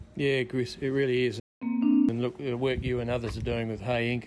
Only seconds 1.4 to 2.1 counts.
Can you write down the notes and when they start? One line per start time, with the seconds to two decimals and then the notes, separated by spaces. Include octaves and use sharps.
1.62 A#3 C4
1.82 C4 D4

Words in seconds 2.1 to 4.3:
And look, the work you and others are doing with Hay Inc.